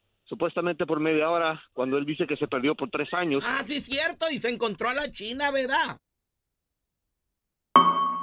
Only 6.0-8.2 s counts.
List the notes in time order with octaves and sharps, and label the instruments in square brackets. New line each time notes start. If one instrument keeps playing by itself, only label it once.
[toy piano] C#6